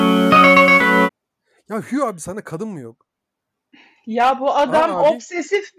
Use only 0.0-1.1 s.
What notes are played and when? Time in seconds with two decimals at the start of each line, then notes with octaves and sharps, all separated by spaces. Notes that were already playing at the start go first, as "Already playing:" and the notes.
Already playing: F#3 A3 C#4
0.32 F#3 D#5
0.36 C#4
0.44 C#5
0.57 C#5
0.68 C#5
0.80 F#3 A3 C#4 B4